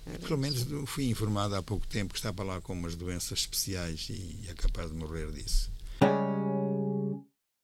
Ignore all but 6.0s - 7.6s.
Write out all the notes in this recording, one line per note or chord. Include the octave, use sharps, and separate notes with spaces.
C#3 G3 G#3 C#4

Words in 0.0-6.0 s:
pelo menos fui informado há pouco tempo que estava lá com umas doenças especiais e é capaz de morrer disso.